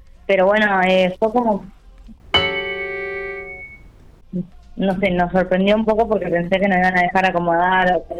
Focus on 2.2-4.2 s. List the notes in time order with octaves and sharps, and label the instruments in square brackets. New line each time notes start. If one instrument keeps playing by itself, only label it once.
[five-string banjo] F#3 A4 [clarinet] G4 [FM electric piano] C#7 [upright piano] F#7